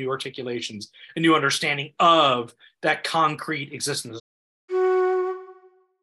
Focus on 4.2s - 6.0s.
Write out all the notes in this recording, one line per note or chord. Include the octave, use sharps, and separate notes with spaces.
F#4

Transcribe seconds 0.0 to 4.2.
new articulations, and new understanding of that concrete existence